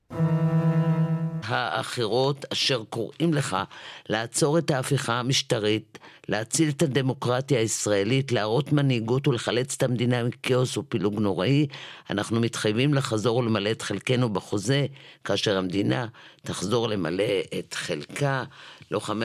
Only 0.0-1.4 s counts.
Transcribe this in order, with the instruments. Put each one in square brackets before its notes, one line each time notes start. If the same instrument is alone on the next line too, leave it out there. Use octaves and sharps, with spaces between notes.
[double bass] D#3 E3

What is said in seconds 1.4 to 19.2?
האחרות אשר קוראים לך לעצור את ההפיכה המשטרית, להציל את הדמוקרטיה הישראלית, להראות מנהיגות ולחלץ את המדינה מכאוס ופילוג נוראי, אנחנו מתחייבים לחזור ולמלא את חלקנו בחוזה, כאשר המדינה תחזור למלא את חלקה. לוחמי